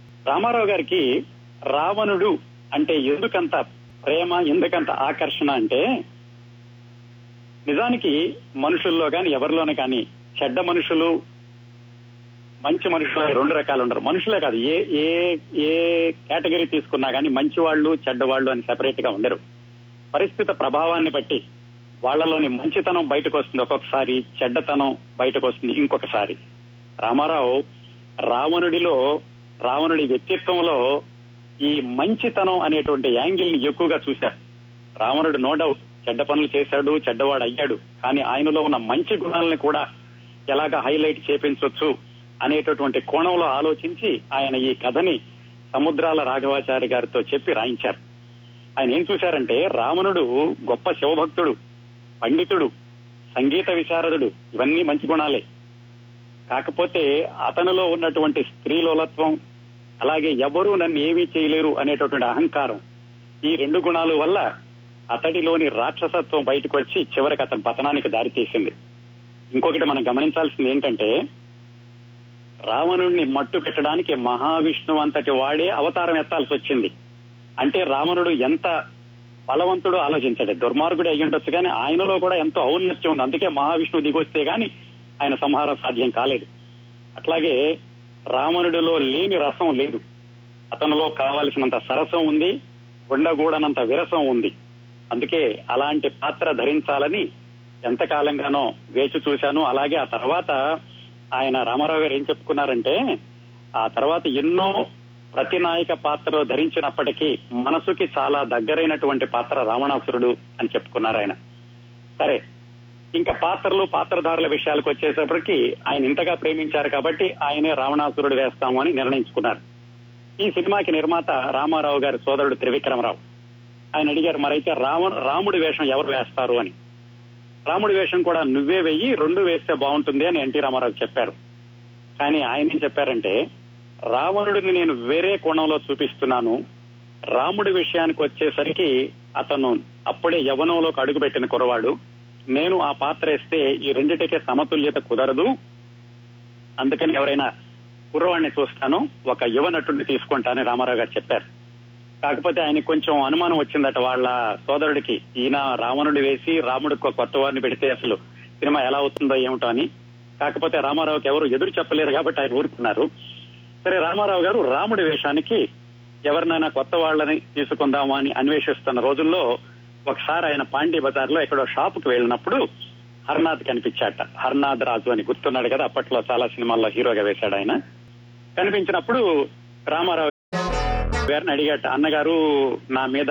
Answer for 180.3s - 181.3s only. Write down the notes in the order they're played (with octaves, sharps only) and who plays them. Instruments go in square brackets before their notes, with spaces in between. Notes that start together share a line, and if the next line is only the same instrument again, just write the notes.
[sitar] F3 F#3 G#3
[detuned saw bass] E1 [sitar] C#3 B3 A4
[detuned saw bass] D2 [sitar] A#3 A4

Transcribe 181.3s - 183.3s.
గారిని అడిగాట అన్నగారు నా మీద